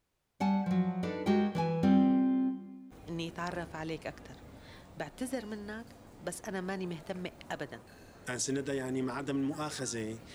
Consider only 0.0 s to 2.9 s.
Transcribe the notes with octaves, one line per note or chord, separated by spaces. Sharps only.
G3 F#5 G#5 A5
F3 F#3
D4 D#4 A4 B4
G#3 F#4 G4 A#4 G5
E3 B4 G#5
G3 C4 F4